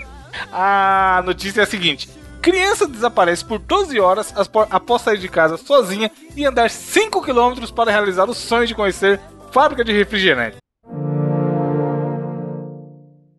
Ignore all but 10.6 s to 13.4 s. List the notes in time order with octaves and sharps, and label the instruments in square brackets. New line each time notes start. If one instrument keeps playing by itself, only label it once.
[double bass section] D3 F3 A#3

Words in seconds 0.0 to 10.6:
a notícia é a seguinte: criança desaparece por 12 horas após sair de casa sozinha e andar 5 km para realizar o sonho de conhecer fábrica de refrigerante.